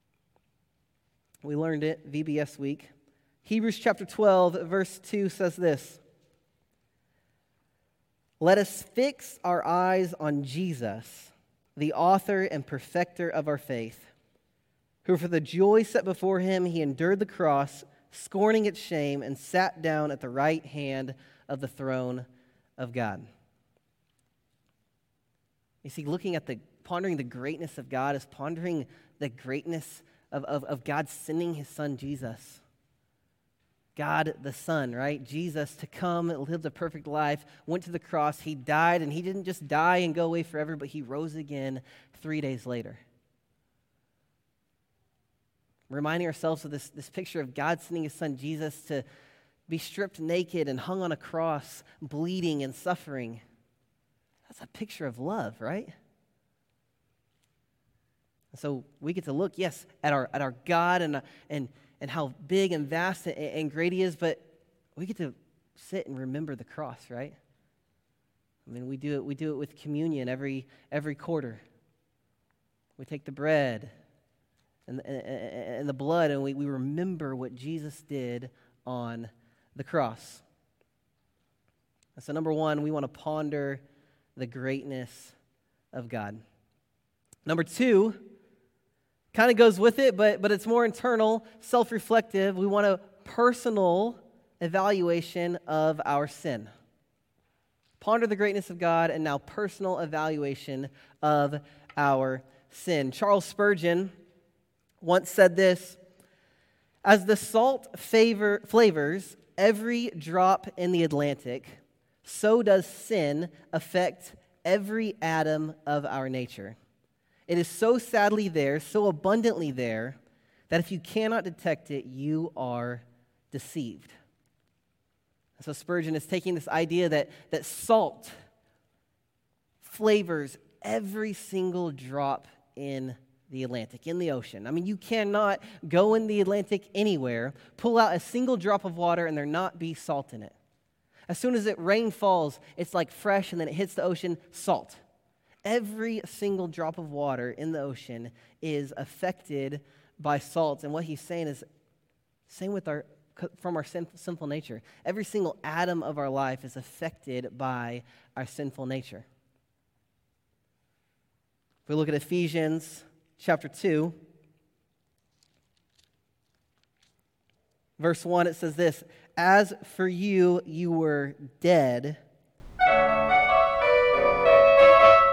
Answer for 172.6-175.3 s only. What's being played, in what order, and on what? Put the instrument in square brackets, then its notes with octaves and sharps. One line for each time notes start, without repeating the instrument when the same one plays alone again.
[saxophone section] F#5
D3 A3 C#5 E5
C#5 E5
D5 F#5
C#5 E5
B4 D5
C#3 F#3 B3 B4 D5
C#5 E5
C#5 E5
C#5 E5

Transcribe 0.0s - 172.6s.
We learned it VBS week. Hebrews chapter 12, verse 2 says this Let us fix our eyes on Jesus, the author and perfecter of our faith, who for the joy set before him, he endured the cross, scorning its shame, and sat down at the right hand of the throne of God. You see, looking at the pondering the greatness of God is pondering the greatness of, of, of God sending his son Jesus. God the Son, right? Jesus to come, lived a perfect life, went to the cross, he died, and he didn't just die and go away forever, but he rose again three days later. Reminding ourselves of this, this picture of God sending his son Jesus to be stripped naked and hung on a cross, bleeding and suffering. That's a picture of love, right? So we get to look, yes, at our, at our God and, and, and how big and vast and, and great He is, but we get to sit and remember the cross, right? I mean, we do it, we do it with communion every, every quarter. We take the bread and, and, and the blood and we, we remember what Jesus did on the cross. And so, number one, we want to ponder the greatness of God. Number two, kind of goes with it, but, but it's more internal, self reflective. We want a personal evaluation of our sin. Ponder the greatness of God, and now personal evaluation of our sin. Charles Spurgeon once said this As the salt favor, flavors every drop in the Atlantic, so does sin affect every atom of our nature. It is so sadly there, so abundantly there, that if you cannot detect it, you are deceived. so Spurgeon is taking this idea that, that salt flavors every single drop in the Atlantic, in the ocean. I mean, you cannot go in the Atlantic anywhere, pull out a single drop of water, and there not be salt in it. As soon as it rain falls, it's like fresh, and then it hits the ocean, salt. Every single drop of water in the ocean is affected by salt. And what he's saying is, same with our from our sin, sinful nature. Every single atom of our life is affected by our sinful nature. If we look at Ephesians chapter 2, verse 1, it says this As for you, you were dead